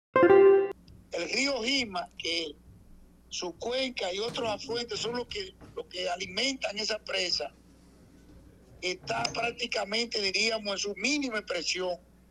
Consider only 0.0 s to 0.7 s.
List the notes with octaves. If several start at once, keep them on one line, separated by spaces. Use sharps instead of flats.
C5
F4
G4